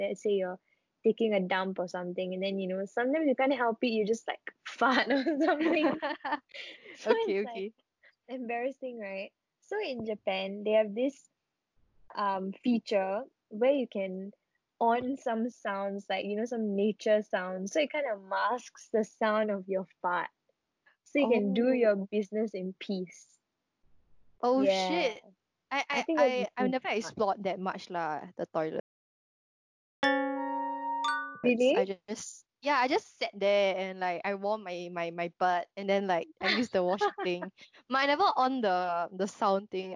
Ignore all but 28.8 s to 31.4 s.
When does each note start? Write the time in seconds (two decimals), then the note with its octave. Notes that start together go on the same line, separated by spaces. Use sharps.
30.03 C#4 C5 A6
30.36 A#5
31.04 D6 F#6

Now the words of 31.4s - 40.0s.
Really? I just yeah, I just sat there and like I warm my my my butt and then like I use the washing thing. But I never on the the sound thing.